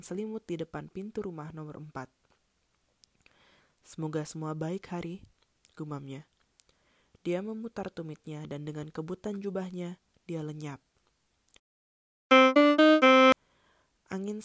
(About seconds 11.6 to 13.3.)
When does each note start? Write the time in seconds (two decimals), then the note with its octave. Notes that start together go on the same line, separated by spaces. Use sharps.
12.31 C4
12.56 D4
12.78 D#4
13.02 C4